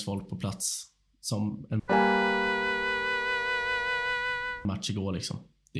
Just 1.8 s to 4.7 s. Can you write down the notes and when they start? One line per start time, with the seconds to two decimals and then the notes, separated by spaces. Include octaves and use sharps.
1.89 G3 A#3 B4 G#5